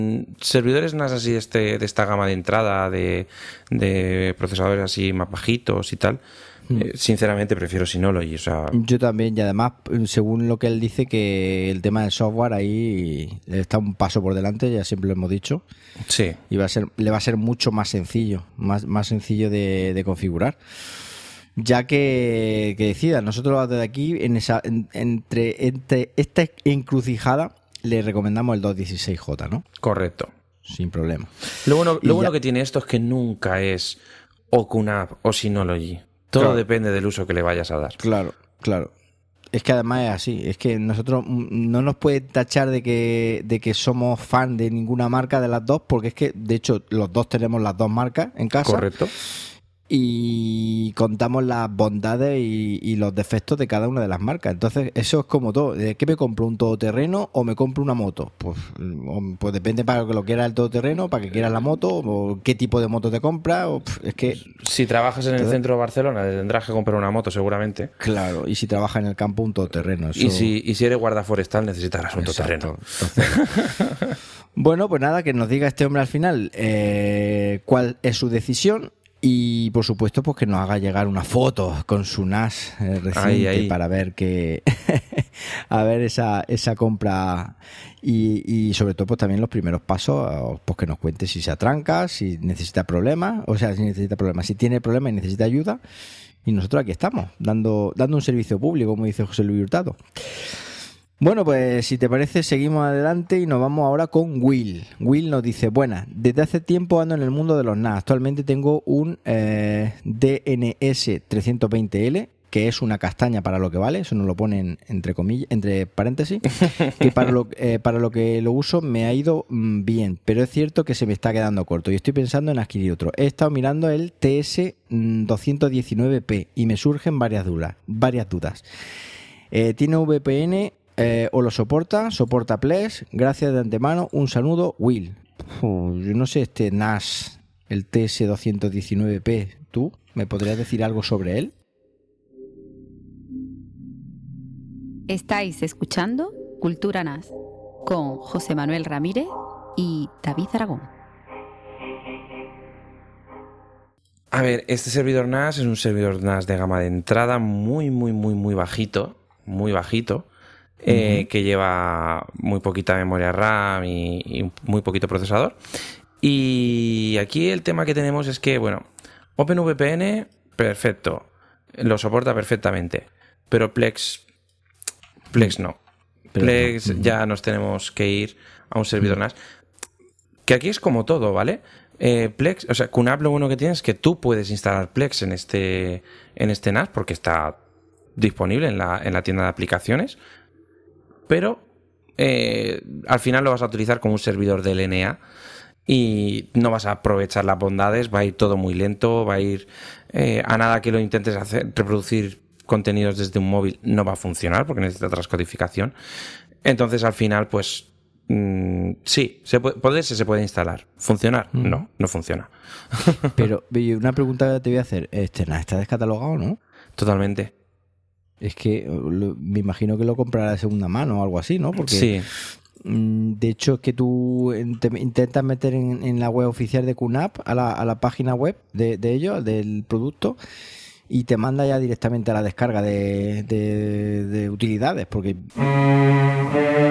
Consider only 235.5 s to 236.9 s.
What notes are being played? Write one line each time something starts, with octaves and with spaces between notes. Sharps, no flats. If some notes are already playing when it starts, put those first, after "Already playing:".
C#3
D3